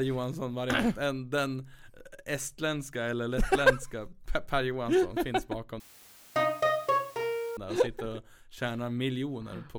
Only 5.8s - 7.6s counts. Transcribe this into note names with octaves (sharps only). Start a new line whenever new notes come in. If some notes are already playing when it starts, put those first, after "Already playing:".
D#4
D#5
C#5
A#4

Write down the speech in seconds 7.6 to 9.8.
där och sitter och tjänar miljoner på,